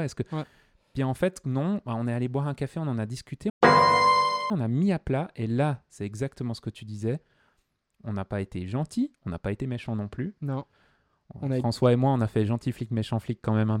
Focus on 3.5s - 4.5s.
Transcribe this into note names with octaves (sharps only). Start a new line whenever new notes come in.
G1 E2 A#3 B4 D5 C6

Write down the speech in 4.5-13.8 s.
on a mis à plat, et là, c'est exactement ce que tu disais. On n'a pas été gentil, on n'a pas été méchant non plus. Non. On a- François et moi, on a fait gentil flic, méchant flic quand même un